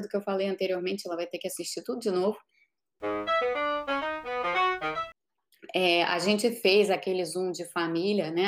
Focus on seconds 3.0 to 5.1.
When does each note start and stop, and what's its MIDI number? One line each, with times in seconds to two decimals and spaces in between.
3.03 3.22 44
3.27 3.40 76
3.42 3.53 59
3.55 3.78 62
3.88 4.00 61
4.02 4.18 63
4.25 4.42 59
4.44 4.52 53
4.55 4.73 66
4.82 4.91 51
4.96 5.06 76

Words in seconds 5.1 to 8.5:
É, a gente fez aquele Zoom de família, né?